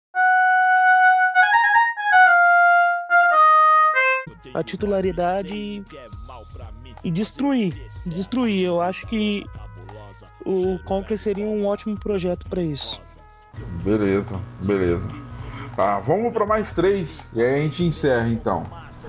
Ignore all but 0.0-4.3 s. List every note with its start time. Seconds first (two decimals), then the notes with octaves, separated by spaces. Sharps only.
0.16 F#5
1.35 F#5
1.43 G#5
1.53 A#5
1.64 G#5
1.74 A#5
1.98 G#5
2.12 F#5
2.26 F5
3.10 F5
3.23 F5
3.32 D#5
3.95 C5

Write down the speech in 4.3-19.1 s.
a titularidade e, destruir, destruir. Eu acho que o Conklin seria um ótimo projeto para isso. Beleza, beleza. Tá, vamos para mais três e aí a gente encerra então.